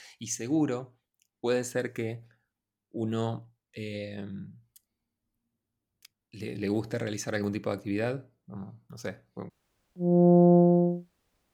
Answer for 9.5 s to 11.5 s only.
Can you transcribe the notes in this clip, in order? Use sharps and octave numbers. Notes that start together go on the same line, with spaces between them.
F3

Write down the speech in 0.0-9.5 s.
Y seguro puede ser que uno em, le, guste realizar algún tipo de actividad, no sé,